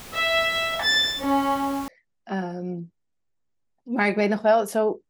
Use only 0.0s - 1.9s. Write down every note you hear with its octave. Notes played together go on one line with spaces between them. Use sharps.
E5
A6
C#4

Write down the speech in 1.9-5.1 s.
Ehm, maar ik weet nog wel, zo...